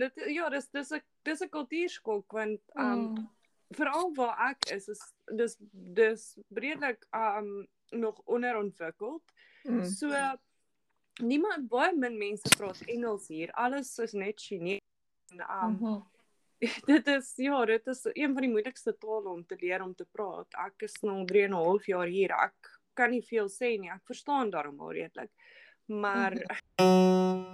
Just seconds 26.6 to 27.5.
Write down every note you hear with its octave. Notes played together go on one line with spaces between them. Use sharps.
F#3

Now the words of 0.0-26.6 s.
dit ja dis dis 'n dis 'n kultuurskok want um Mm. veral waar ek is is dis dis redelik um nog onderontwikkeld. Mm. So niemand baie min mense praat Engels hier. Alles is net Chinese. En, Um, Mhm. dit is ja, dit is een van die moeilikste tale om te leer om te praat. Ek is nou 3 en 'n half jaar hier. Ek kan nie veel sê nie. Ek verstaan daarom al redelik. Maar